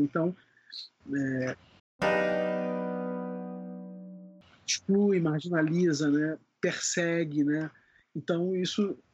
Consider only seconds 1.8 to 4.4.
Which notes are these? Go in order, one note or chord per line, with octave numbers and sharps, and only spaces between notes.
F#3 B3 D4 D#4 G4 B4 F5